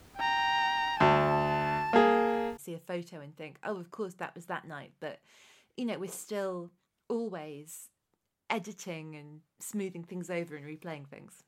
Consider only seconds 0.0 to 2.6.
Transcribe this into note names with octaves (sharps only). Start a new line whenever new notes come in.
G5 A#5
D2 A5
A#3 G#4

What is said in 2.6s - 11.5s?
see a photo and think, oh, of course, that was that night. But, you know, we're still always editing and smoothing things over and replaying things.